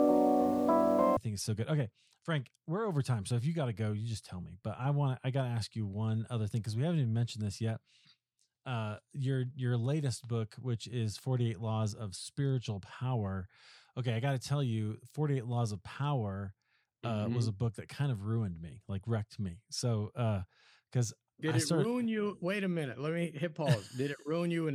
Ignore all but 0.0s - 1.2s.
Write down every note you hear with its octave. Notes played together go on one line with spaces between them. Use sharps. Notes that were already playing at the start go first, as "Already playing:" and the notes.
Already playing: B2 D4
F#3
G2
G2 E4
F#3 C5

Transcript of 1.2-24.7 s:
think is so good. Okay, Frank, we're over time. So if you got to go, you just tell me. But I want I got to ask you one other thing because we haven't even mentioned this yet. Uh, your your latest book, which is 48 Laws of Spiritual Power, okay, I got to tell you, 48 Laws of Power uh, mm-hmm. was a book that kind of ruined me, like wrecked me. So, uh, because did I it started, ruin you? Wait a minute. Let me hit pause. did it ruin you in